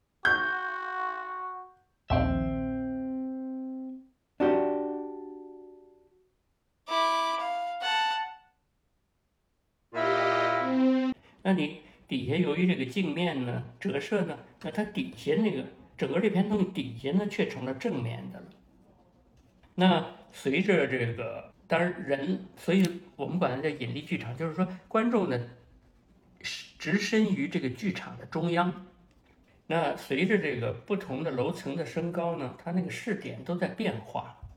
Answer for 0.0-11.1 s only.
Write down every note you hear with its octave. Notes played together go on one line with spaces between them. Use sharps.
F#4 G6
A#1 D#2 C4 E5
D4 F#4 G4
E4 D6
F5
F#5 A5
A#2 E4 F4 G4 D#5
C4